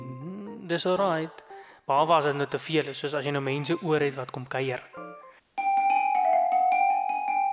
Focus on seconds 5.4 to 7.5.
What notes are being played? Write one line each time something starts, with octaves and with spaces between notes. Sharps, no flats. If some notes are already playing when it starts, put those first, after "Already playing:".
G5
G5
G#5
G5
F#5
E5
F5
F#5
G5
G#5
G#5
G5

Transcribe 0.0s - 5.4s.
dis alright. Maar was dit nou te veel, soos as jy nou mense oor het wat kom kuier.